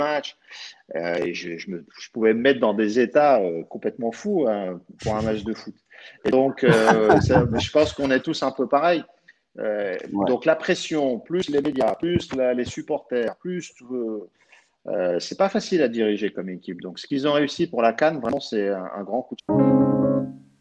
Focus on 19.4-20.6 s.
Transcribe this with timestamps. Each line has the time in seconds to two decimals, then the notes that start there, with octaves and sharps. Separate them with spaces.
19.49 G#3 D#4
19.53 C#3 C#4
19.59 C4
19.70 C4
19.81 C4
19.93 C4
20.02 C#4